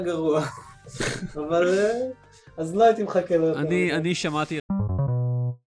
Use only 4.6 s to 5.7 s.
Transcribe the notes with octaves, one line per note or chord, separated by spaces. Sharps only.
G3
G#2
F#2
C#3
B2